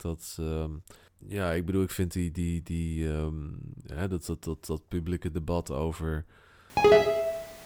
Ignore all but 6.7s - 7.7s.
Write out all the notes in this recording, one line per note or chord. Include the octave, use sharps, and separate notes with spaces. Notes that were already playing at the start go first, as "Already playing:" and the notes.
G#5
G#4
E5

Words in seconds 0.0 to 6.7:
Dat, uh, ja, ik bedoel, ik vind die, die, die, ehm, hè, dat, dat, dat, publieke debat over